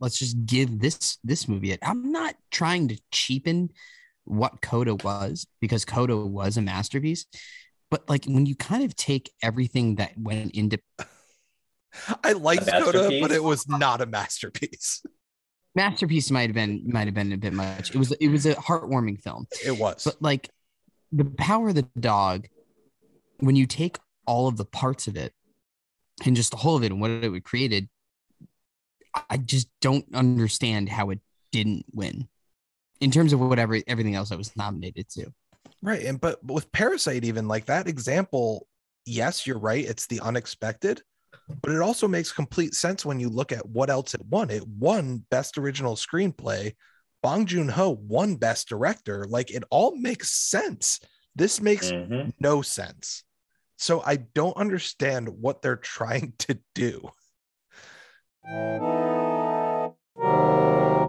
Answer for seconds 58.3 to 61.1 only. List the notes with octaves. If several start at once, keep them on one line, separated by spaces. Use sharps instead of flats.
A2 E3 G5
E3 B3 D#4 A4
D#2 C3 F#3 G3 A#4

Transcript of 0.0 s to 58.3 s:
Let's just give this this movie it." I'm not trying to cheapen what Coda was because Coda was a masterpiece, but like when you kind of take everything that went into I liked Coda, but it was not a masterpiece. Masterpiece might have been might have been a bit much. It was it was a heartwarming film. It was. But like the power of the dog, when you take all of the parts of it and just the whole of it and what it created, I just don't understand how it didn't win in terms of whatever everything else that was nominated to. Right. And but, but with Parasite, even like that example, yes, you're right. It's the unexpected, but it also makes complete sense when you look at what else it won. It won Best Original Screenplay. Bong Joon Ho won Best Director. Like it all makes sense. This makes mm-hmm. no sense. So I don't understand what they're trying to do.